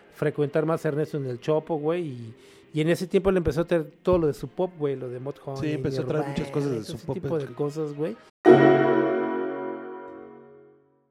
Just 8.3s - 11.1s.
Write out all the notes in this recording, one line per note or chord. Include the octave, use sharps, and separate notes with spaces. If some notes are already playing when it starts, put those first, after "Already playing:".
C#3 A#3 E4 F#4 A#6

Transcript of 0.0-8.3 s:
frecuentar más a Ernesto en el Chopo, güey, y, y en ese tiempo le empezó a traer todo lo de su pop, güey, lo de Mod Honey, Sí, empezó a traer muchas cosas de Sub Pop, tipo de que- cosas, güey.